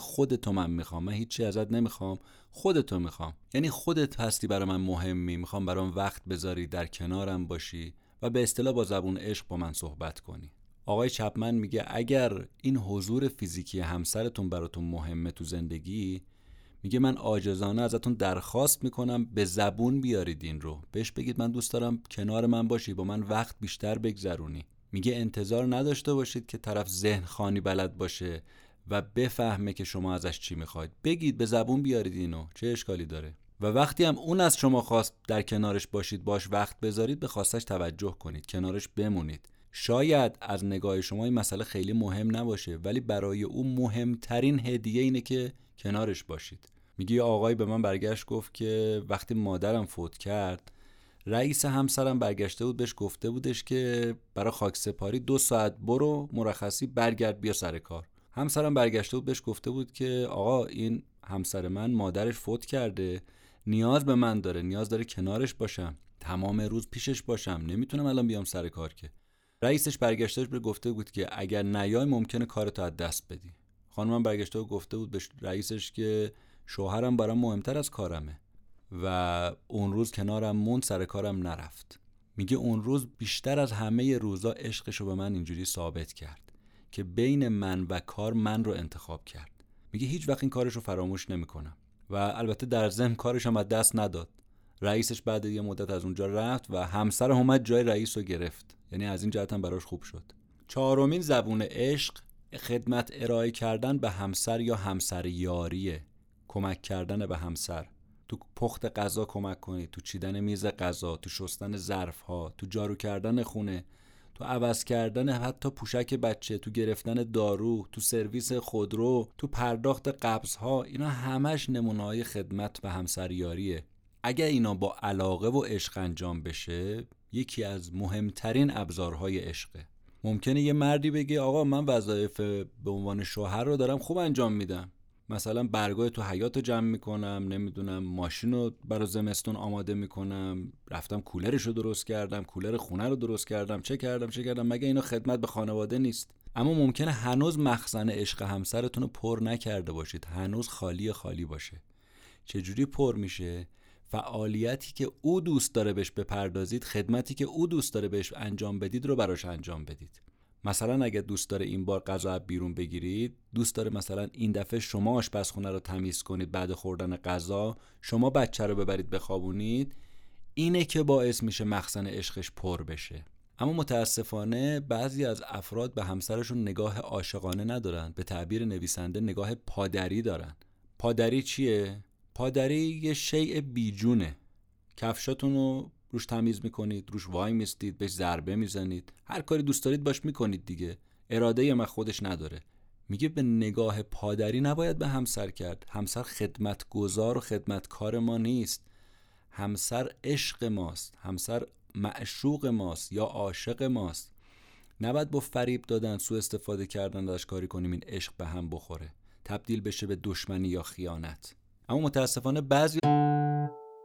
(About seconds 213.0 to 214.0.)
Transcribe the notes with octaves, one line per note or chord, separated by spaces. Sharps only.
D3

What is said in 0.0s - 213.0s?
خودتو من می‌خوام. من هیچی ازت نمی‌خوام. خودتو می‌خوام. یعنی خودت هستی برای من مهمی. می‌خوام برام وقت بذاری در کنارم باشی و به اصطلاح با زبون عشق با من صحبت کنی. آقای چپمن میگه اگر این حضور فیزیکی همسرتون براتون مهمه تو زندگی میگه من آجزانه ازتون درخواست می‌کنم به زبون بیارید این رو. بهش بگید من دوست دارم کنار من باشی با من وقت بیشتر بگذرونی. میگه انتظار نداشته باشید که طرف ذهن خانی بلد باشه و بفهمه که شما ازش چی می‌خواید. بگید به زبون بیارید اینو چه اشکالی داره؟ و وقتی هم اون از شما خواست در کنارش باشید باش وقت بذارید به خواستش توجه کنید کنارش بمونید. شاید از نگاه شما این مسئله خیلی مهم نباشه ولی برای او مهمترین هدیه اینه که کنارش باشید. میگه یه آقایی به من برگشت گفت که وقتی مادرم فوت کرد رئیس همسرم برگشته بود بهش گفته بودش که برای خاک سپاری دو ساعت برو مرخصی برگرد بیا سر کار. همسرم برگشته بود بهش گفته بود که آقا این همسر من مادرش فوت کرده نیاز به من داره نیاز داره کنارش باشم تمام روز پیشش باشم نمی‌تونم الان بیام سر کار که. رئیسش برگشتهش به گفته بود که اگر نیای ممکنه کارتو از دست بدی. خانمم برگشته و گفته بود به رئیسش که شوهرم برام مهمتر از کارمه. و اون روز کنارم موند سر کارم نرفت. میگه اون روز بیشتر از همه روزا عشقشو به من اینجوری ثابت کرد که بین من و کار من رو انتخاب کرد. میگه هیچ وقت این کارش رو فراموش نمی‌کنم. و البته در ضمن کارش هم از دست نداد. رئیسش بعد یه مدت از اونجا رفت و همسر اومد جای رئیس رو گرفت. یعنی از این جهت هم براش خوب شد. چهارمین زبون عشق خدمت ارائه کردن به همسر یا همسر یاریه کمک کردن به همسر. تو پخت غذا کمک کنید تو چیدن میز غذا تو شستن ظرف ها تو جارو کردن خونه تو عوض کردن حتی پوشک بچه تو گرفتن دارو تو سرویس خودرو تو پرداخت قبض ها اینا همش نمونه های خدمت و همسریاریه. اگر اینا با علاقه و عشق انجام بشه یکی از مهمترین ابزارهای عشقه. ممکنه یه مردی بگه آقا من وظایف به عنوان شوهر رو دارم خوب انجام میدم. مثلا برگای تو حیات جمع می‌کنم نمی‌دونم ماشین رو برای زمستون آماده می‌کنم. رفتم کولرش رو درست کردم کولر خونه رو درست کردم. چه کردم چه کردم؟ مگه اینا خدمت به خانواده نیست؟ اما ممکنه هنوز مخزن عشق همسرتون رو پر نکرده باشید. هنوز خالی خالی باشه. چجوری پر میشه؟ فعالیتی که او دوست داره بهش بپردازید خدمتی که او دوست داره بهش انجام بدید رو براش انجام بدید. مثلا اگه دوست داره این بار غذا بیرون بگیرید دوست داره مثلا این دفعه شما آشپزخونه رو تمیز کنید بعد خوردن غذا شما بچه رو ببرید بخوابونید اینه که باعث میشه مخزن عشقش پر بشه. اما متاسفانه بعضی از افراد به همسرشون نگاه عاشقانه ندارن به تعبیر نویسنده نگاه پادری دارن. پادری چیه؟ پادری یه شیء بیجونه. کفشاتون رو روش تمیز می‌کنید روش وای میستید بهش ضربه می‌زنید. هر کاری دوست دارید باش می‌کنید دیگه. اراده من خودش نداره. میگه به نگاه پادری نباید به همسر کرد. همسر خدمتگزار و خدمتکار ما نیست. همسر عشق ماست. همسر معشوق ماست یا عاشق ماست. نباید با فریب دادن سو استفاده کردن ازش کاری کنیم این عشق به هم بخوره. تبدیل بشه به دشمنی یا خیانت. اما متاسفانه بعضی